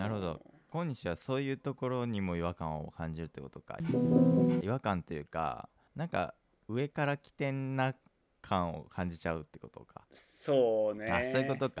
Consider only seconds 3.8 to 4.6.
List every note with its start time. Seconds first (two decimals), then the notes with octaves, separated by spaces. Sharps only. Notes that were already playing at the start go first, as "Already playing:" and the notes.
Already playing: E3
3.89 C3 B3
4.05 E3
4.11 B3
4.16 C4
4.21 E3
4.37 F#3 B3